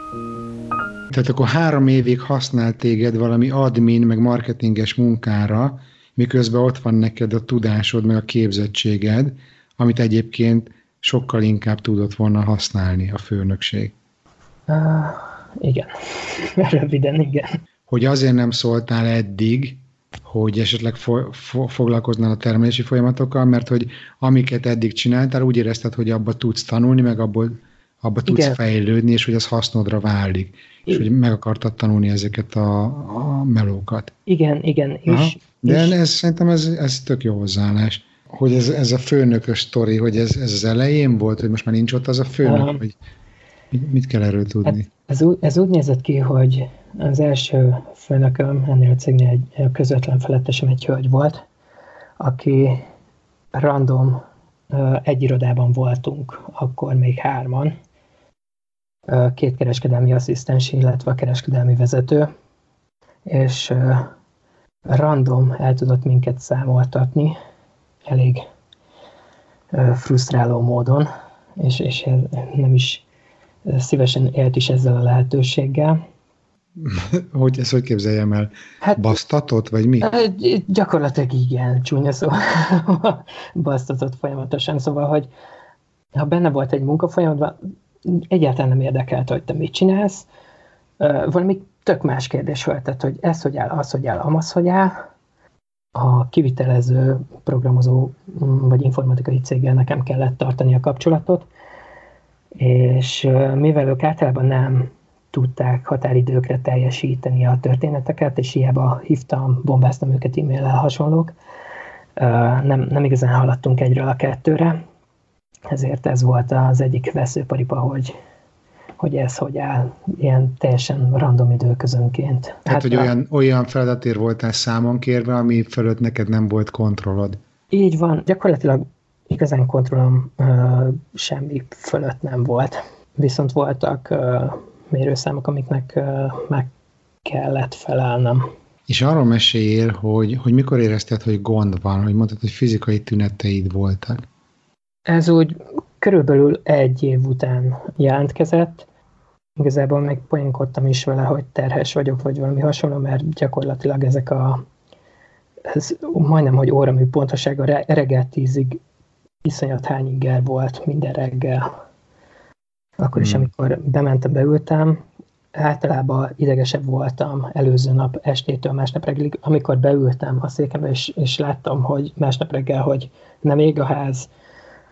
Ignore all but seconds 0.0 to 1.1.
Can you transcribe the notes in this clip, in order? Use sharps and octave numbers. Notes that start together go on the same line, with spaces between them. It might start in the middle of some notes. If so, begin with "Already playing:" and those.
Already playing: D#4 D#6
A#2
A#2
D#4
D#6
G#3 F6